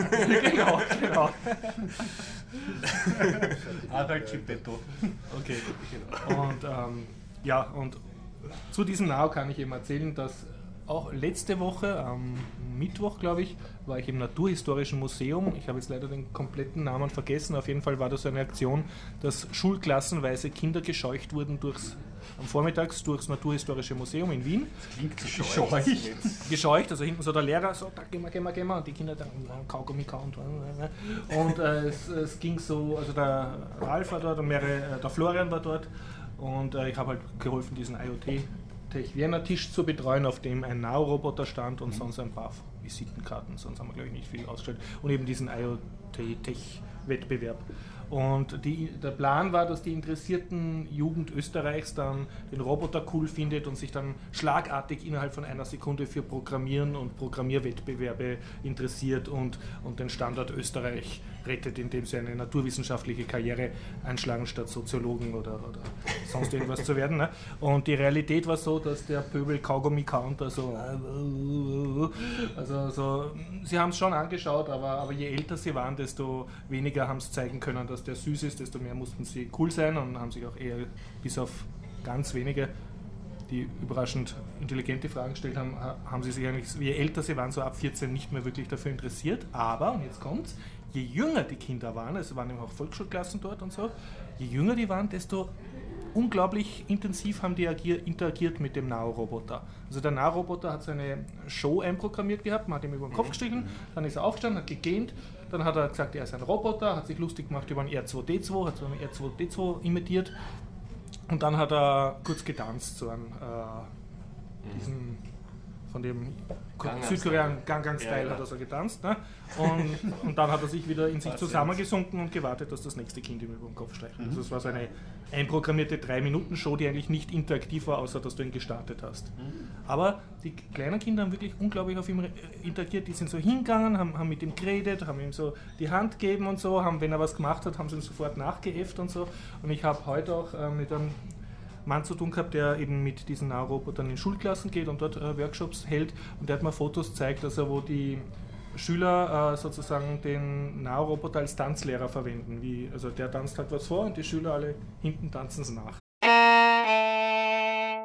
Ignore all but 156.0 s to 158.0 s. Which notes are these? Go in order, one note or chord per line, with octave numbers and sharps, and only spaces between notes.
A#3
A3